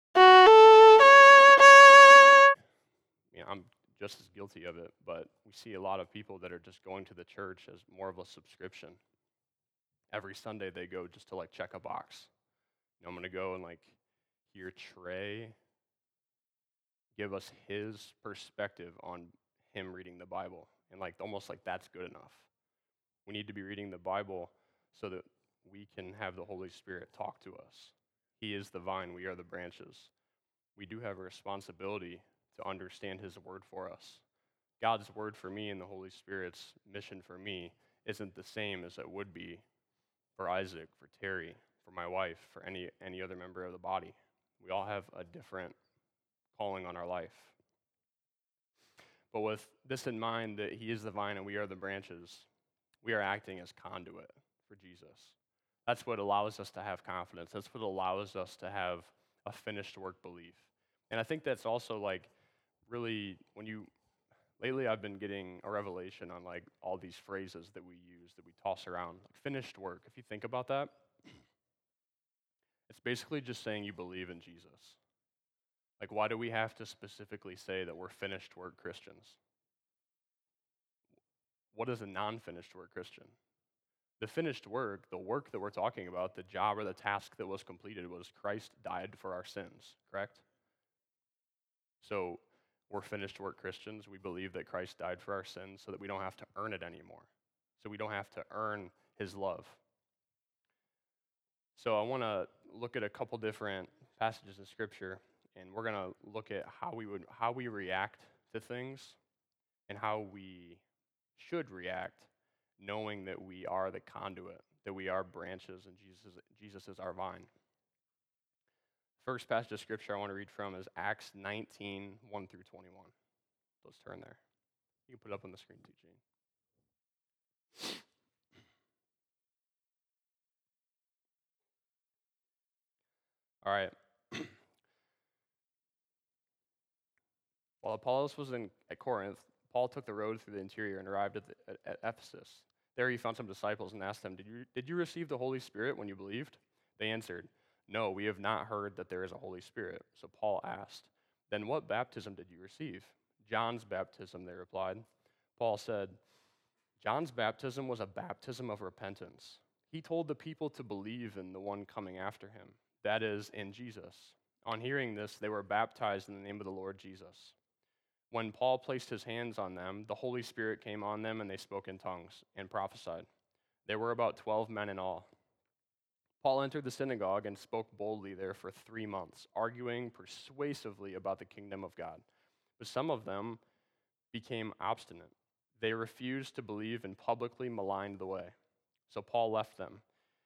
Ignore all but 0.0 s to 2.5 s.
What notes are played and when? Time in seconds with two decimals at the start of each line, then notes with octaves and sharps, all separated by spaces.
0.17 F#4
0.46 A4
1.02 C#5
1.60 C#5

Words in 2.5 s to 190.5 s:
you know, I'm just as guilty of it, but we see a lot of people that are just going to the church as more of a subscription. Every Sunday they go just to like check a box. You know, I'm going to go and like hear Trey give us his perspective on him reading the Bible. And like almost like that's good enough. We need to be reading the Bible so that we can have the Holy Spirit talk to us. He is the vine, we are the branches we do have a responsibility to understand His word for us. God's word for me and the Holy Spirit's mission for me isn't the same as it would be for Isaac, for Terry, for my wife, for any, any other member of the body. We all have a different calling on our life. But with this in mind, that He is the vine and we are the branches, we are acting as conduit for Jesus. That's what allows us to have confidence. That's what allows us to have a finished work belief. And I think that's also like really when you lately I've been getting a revelation on like all these phrases that we use that we toss around. Like finished work. If you think about that, it's basically just saying you believe in Jesus. Like why do we have to specifically say that we're finished work Christians? What is a non-finished work Christian? The finished work, the work that we're talking about, the job or the task that was completed was Christ died for our sins, correct? So we're finished work Christians. We believe that Christ died for our sins so that we don't have to earn it anymore. So we don't have to earn his love. So I want to look at a couple different passages in scripture and we're going to look at how we would how we react to things and how we should react knowing that we are the conduit, that we are branches, and Jesus, Jesus is our vine. First passage of scripture I want to read from is Acts 19, 1 through 21. Let's turn there. You can put it up on the screen too, Gene. All right. While Apollos was in, at Corinth, Paul took the road through the interior and arrived at, the, at, at Ephesus. There he found some disciples and asked them, did you, did you receive the Holy Spirit when you believed? They answered, No, we have not heard that there is a Holy Spirit. So Paul asked, Then what baptism did you receive? John's baptism, they replied. Paul said, John's baptism was a baptism of repentance. He told the people to believe in the one coming after him, that is, in Jesus. On hearing this, they were baptized in the name of the Lord Jesus. When Paul placed his hands on them, the Holy Spirit came on them, and they spoke in tongues and prophesied. There were about 12 men in all. Paul entered the synagogue and spoke boldly there for three months, arguing persuasively about the kingdom of God. But some of them became obstinate. They refused to believe and publicly maligned the way. So Paul left them.